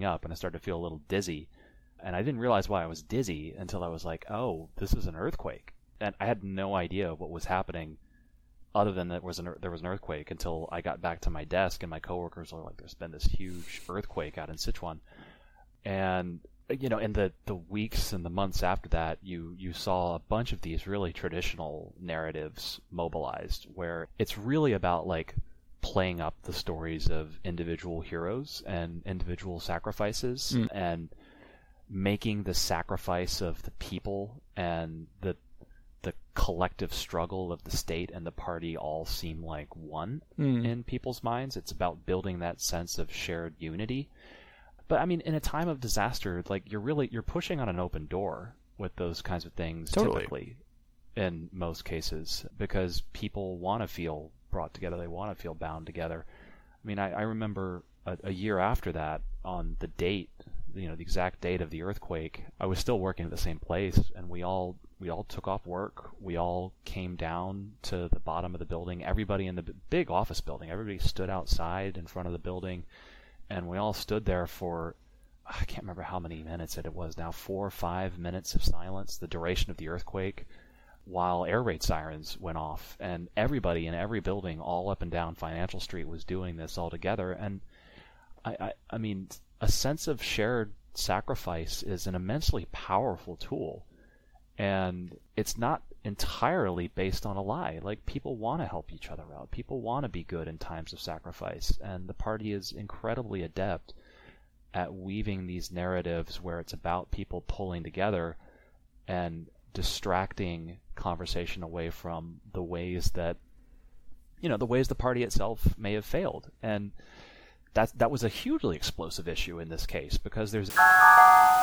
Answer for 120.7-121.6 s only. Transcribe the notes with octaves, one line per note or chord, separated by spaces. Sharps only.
F#5 A5 C#6 E6 F#6 G#6
A5 A#5 D6 D#6
F#5 A5